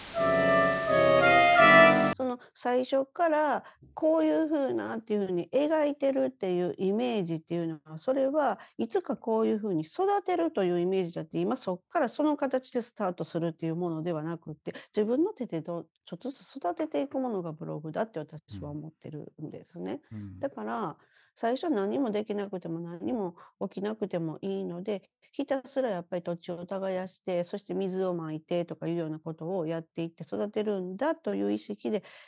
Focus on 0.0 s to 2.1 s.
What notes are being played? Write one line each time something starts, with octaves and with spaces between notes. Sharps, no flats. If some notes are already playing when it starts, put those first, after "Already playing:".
F2 C#3 F#3 B3 D5 E5
E2 C3 E3 C#5 D#5
D#5 F5
G1 G2 D#3 G3 B3 D5 E5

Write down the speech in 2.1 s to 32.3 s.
その最初からこういうふうなっていうふうに描いてるっていうイメージっていうのはそれはいつかこういうふうに育てるというイメージだって今そこからその形でスタートするっていうものではなくって自分の手でどうちょっとずつ育てていくものがブログだって私は思ってるんですね。うん。だから最初何もできなくても何も起きなくてもいいのでひたすらやっぱり土地を耕してそして水をまいてとかいうようなことをやっていって育てるんだという意識で